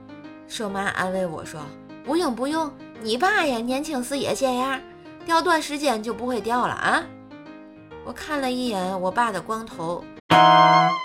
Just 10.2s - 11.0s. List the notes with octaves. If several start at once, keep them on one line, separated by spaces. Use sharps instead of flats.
E3 D#4 F#5 C6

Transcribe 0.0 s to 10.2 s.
瘦妈安慰我说：“不用不用，你爸呀年轻时也这样，掉段时间就不会掉了啊。”我看了一眼我爸的光头，